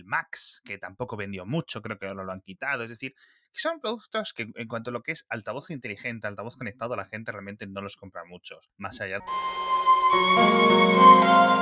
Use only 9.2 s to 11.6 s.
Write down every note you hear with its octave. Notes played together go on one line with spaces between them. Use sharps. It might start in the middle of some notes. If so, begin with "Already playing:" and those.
Already playing: F#3
C6
F#3 C#6
A#3
G#3
C#6
F#3
C4 C6
C4 F5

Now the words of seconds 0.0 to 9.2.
Max, que tampoco vendió mucho, creo que ahora lo han quitado. Es decir, que son productos que en cuanto a lo que es altavoz inteligente, altavoz conectado, la gente realmente no los compra muchos, más allá